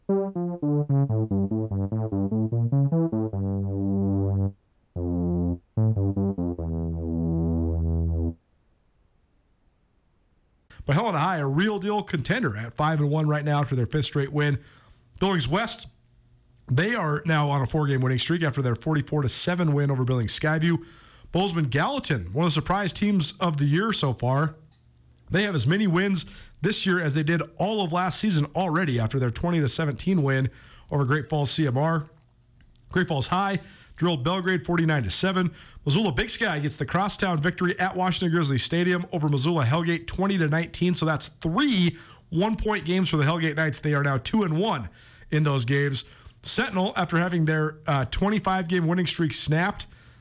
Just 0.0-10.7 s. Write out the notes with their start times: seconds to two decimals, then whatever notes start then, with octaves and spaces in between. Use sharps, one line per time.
0.09 G3
0.35 F3
0.62 D3
0.89 C#3
1.09 A2
1.31 G2
1.51 A2
1.71 G2
1.92 A2
2.12 G2
2.31 A2
2.52 A#2
2.72 C#3
2.92 E3
3.12 A2
3.33 G2
4.96 F2
5.77 A2
5.96 G2
6.16 G2
6.38 F2
6.58 E2